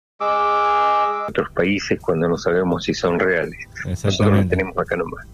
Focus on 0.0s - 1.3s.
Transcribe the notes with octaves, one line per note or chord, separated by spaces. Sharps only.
G#3 G#4 D6 E6